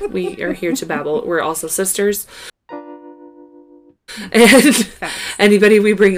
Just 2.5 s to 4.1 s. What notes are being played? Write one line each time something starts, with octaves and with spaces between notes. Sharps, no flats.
D4 F4 B4 A#5